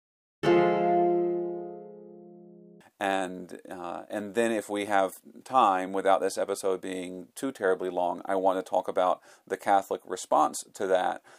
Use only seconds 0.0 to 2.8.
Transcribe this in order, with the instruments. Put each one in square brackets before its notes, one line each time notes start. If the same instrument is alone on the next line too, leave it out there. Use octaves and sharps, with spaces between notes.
[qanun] F3 G#3 A4